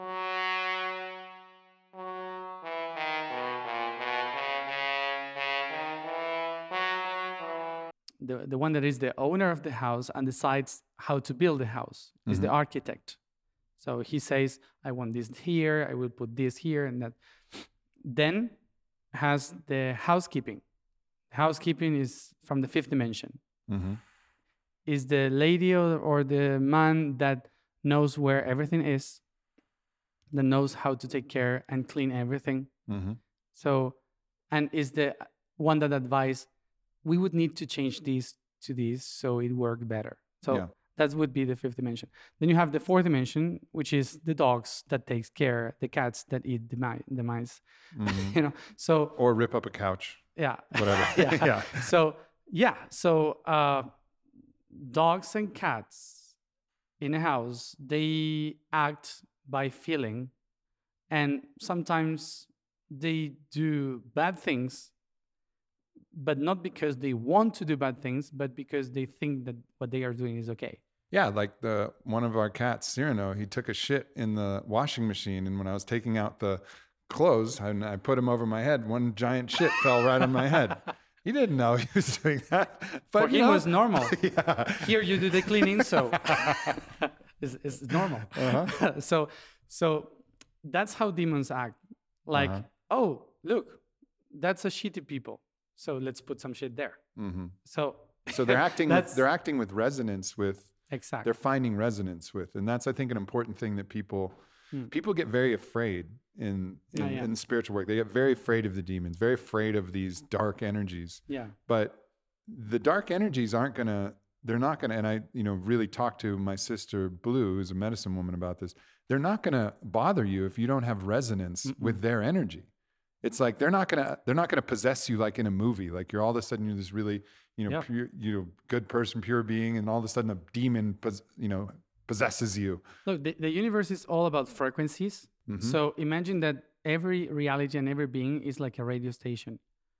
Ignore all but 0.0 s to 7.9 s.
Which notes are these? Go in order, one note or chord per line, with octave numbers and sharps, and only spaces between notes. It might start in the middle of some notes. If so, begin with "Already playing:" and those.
Already playing: F#3
F#3
E3
D#3
B2
A#2
B2
C#3
C#3
C#3
D#3
E3
F#3
F#3
E3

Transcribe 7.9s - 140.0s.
the the one that is the owner of the house and decides how to build the house is the architect. So he says, I want this here, I will put this here and that. Then has the housekeeping. Housekeeping is from the fifth dimension Mhm. is the lady or, or the man that knows where everything is, that knows how to take care and clean everything. Mhm. So, and is the one that advise we would need to change this to this so it work better. So Yeah. that would be the fifth dimension. Then you have the fourth dimension, which is the dogs that takes care, the cats that eat the, mi- the mice. you know, so Or rip up a couch. yeah, Whatever. yeah. yeah. So yeah, so uh, dogs and cats in a house they act by feeling, and sometimes they do bad things, but not because they want to do bad things, but because they think that what they are doing is okay. Yeah, like the one of our cats, Cyrano, he took a shit in the washing machine, and when I was taking out the clothes and I put him over my head, one giant shit fell right on my head. He didn't know he was doing that, but For him, know, was normal. yeah. Here you do the cleaning, so it's, it's normal. Uh-huh. so so that's how demons act. Like, Uh-huh. oh, look, that's a shitty people. So let's put some shit there. Mm-hmm. So so they're acting. with, they're acting with resonance with exactly. they're finding resonance with and that's i think an important thing that people Hmm. people get very afraid in in, Oh, yeah. in spiritual work they get very afraid of the demons very afraid of these dark energies Yeah. but the dark energies aren't gonna they're not gonna and i you know really talked to my sister blue who's a medicine woman about this they're not gonna bother you if you don't have resonance with their energy it's like they're not gonna they're not gonna possess you like in a movie. Like you're all of a sudden you're this really you know Yeah. pure, you know good person, pure being, and all of a sudden a demon you know possesses you. Look, the, the universe is all about frequencies. Mm-hmm. So imagine that every reality and every being is like a radio station.